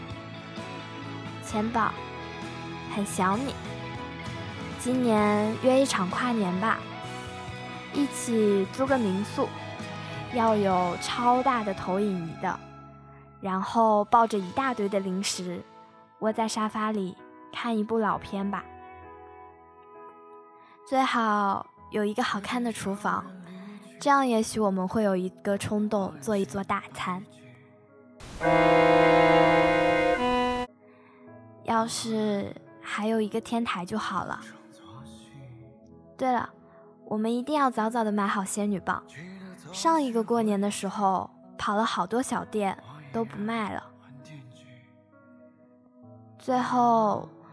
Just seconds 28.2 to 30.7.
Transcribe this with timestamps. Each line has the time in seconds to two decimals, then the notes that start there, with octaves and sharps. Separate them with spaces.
28.43 E3 D#4 F4 B4 C5 F5
30.18 B3